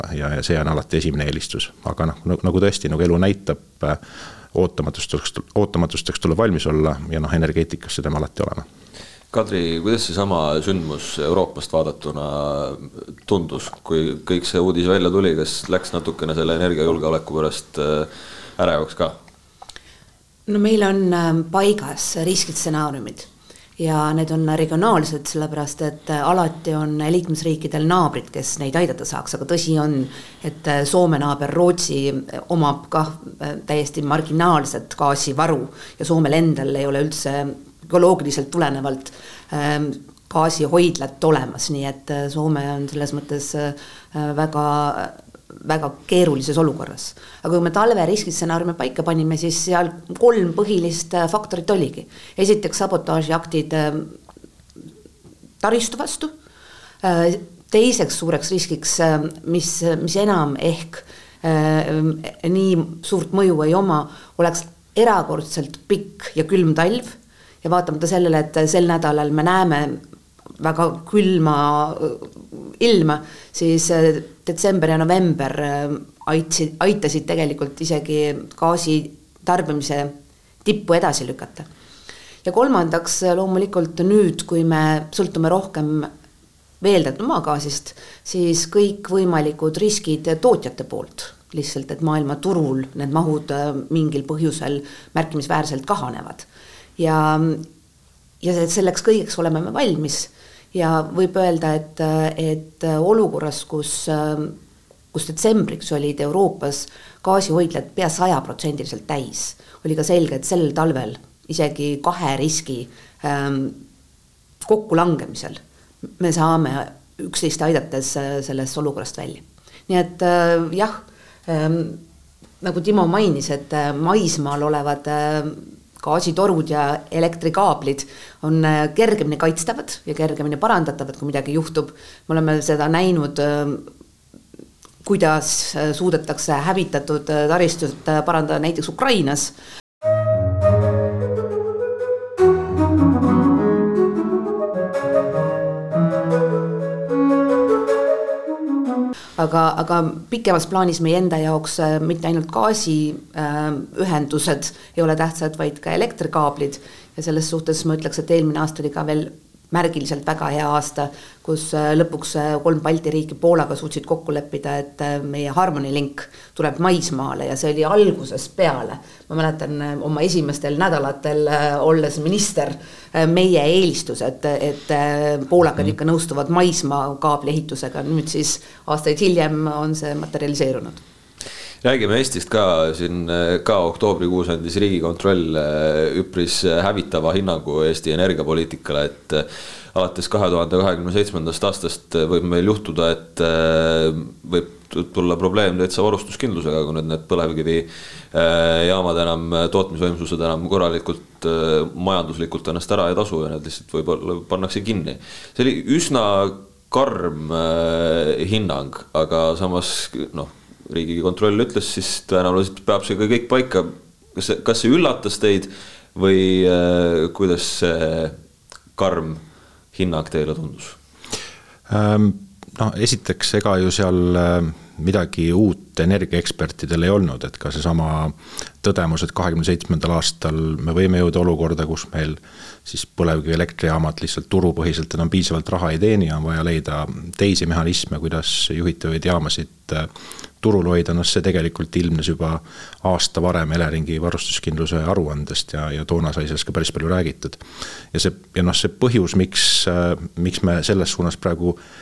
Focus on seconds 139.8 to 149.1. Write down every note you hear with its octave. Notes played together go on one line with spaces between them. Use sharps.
A2 D#5
F#2
G#2 D#5
C#5
B4
A4
G#4
A4
B4
B4
E2 F#4
F#2
D#4
E3 C#4
B3
C#4
F#3 B3
C#4
G#3 D#4
F#4
A3 E4
F#4
G#4
D#5
F#3 C#5
C#5
C#3
D#5
D#3 C#5
E3 D#5
C#5
B4
A4
C#5
C#4 B4
C#5
B4
A4
C#5
D#5
C#5
D#4
C#4
B3